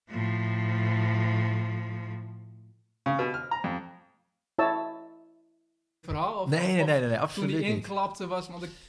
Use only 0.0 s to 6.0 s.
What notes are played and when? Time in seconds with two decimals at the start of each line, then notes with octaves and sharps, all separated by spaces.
0.11 A2 F3
3.06 C#3
3.19 B2
3.34 F6
3.51 A#5
3.64 F2
4.59 E4 C#5 D#5 A5 E6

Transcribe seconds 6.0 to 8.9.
verhaal? Of, nee, nee, nee, nee, absoluut Toen die inklapte was, want ik,